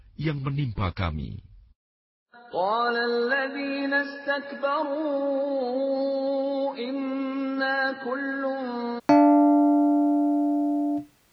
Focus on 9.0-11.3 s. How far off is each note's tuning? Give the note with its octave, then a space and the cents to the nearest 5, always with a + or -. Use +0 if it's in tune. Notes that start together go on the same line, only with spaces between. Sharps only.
D4 +0 F5 -30